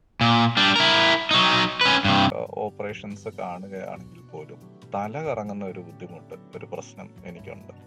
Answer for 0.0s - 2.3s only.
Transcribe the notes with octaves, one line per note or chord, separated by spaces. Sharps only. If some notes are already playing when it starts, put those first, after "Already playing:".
A#2
G3 D4
E4 A#4
F#3 D#4
C#4 B4
G2 C3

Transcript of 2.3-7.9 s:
ഓപ്പറേഷൻസ് കാണുകയാണെങ്കിൽ പോലും തല കറങ്ങുന്ന ഒരു ബുദ്ധിമുട്ട് ഒരു പ്രശ്നം എനിക്കുണ്ട്.